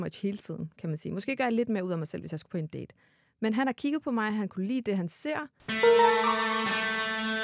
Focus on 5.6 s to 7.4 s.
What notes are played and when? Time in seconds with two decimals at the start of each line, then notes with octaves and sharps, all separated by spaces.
5.69 A3
5.83 A#4
5.99 A#5
6.05 A5
6.24 D6
6.27 C#6
6.66 G3
6.72 A3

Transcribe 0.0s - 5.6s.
much hele tiden, kan man sige. Måske gør jeg lidt mere ud af mig selv, hvis jeg skulle på en date. Men han har kigget på mig, han kunne lide det, han ser.